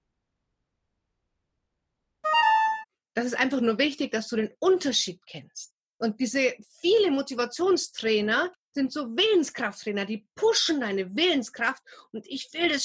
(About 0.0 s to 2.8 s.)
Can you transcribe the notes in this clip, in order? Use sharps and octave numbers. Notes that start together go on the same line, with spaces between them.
D#5
A#5
A5